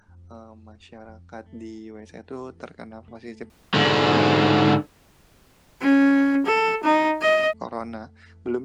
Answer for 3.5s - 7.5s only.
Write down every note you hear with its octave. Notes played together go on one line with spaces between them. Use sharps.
G#2 D3
C#4
A4
D#4
D#5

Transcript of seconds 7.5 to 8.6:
corona. Belum